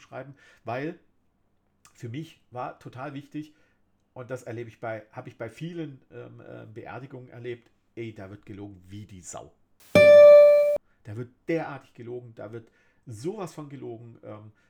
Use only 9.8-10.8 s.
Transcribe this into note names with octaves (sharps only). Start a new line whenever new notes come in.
D5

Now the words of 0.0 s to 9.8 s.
schreiben, weil für mich war total wichtig, und das erlebe ich bei, habe ich bei vielen ähm, äh, Beerdigungen erlebt, ey, da wird gelogen wie die Sau.